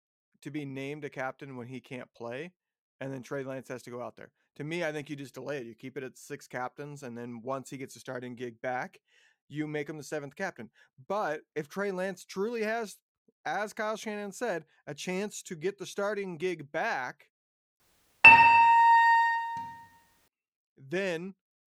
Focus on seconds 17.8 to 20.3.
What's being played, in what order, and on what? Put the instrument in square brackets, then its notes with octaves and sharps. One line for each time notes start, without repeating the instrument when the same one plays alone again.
[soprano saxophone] A#5 [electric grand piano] E7